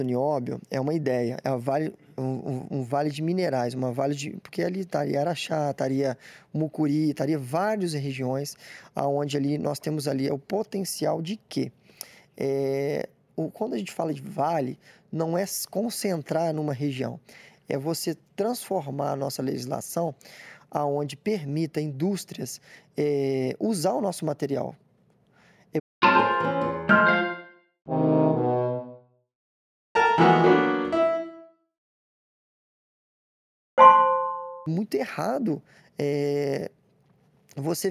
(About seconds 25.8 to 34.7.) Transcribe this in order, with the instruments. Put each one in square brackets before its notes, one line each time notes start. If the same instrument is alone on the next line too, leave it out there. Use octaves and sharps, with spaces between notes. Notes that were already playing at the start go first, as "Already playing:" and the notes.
[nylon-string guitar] F#3 G#3 C4 [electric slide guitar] F4 A#4 A5
[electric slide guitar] F4 C5 [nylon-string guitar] G#4 A#4
[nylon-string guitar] E3 C#4
E2
[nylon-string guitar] F3 [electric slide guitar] G#3 [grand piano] C6 F6 G6
[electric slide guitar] C5 F5
[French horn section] D2 C3 D#3
B2
[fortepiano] A#4 A5 A#5
E3 F3 G#3 A#3 B3 F#4
F#3 A#3 B3 D4
E4
[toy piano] C5 A5 C6 C#6